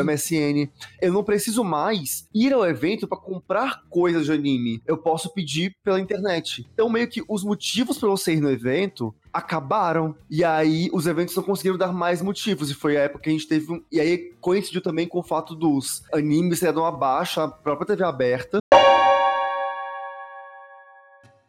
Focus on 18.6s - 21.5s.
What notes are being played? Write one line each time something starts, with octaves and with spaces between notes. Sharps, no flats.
C#5 G5 A#5 F7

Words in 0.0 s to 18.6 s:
então MSN. Eu não preciso mais ir ao evento para comprar coisas de anime. Eu posso pedir pela internet. Então, meio que os motivos para você ir no evento acabaram. E aí os eventos não conseguiram dar mais motivos. E foi a época que a gente teve um. E aí coincidiu também com o fato dos animes sendo abaixo, a própria TV aberta.